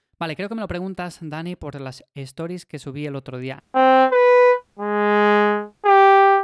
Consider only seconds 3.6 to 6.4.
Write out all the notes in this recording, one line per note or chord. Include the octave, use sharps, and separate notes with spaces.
C4
B4
G#3
G4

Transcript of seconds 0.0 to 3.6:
Vale, creo que me lo preguntas, Dani, por las stories que subí el otro día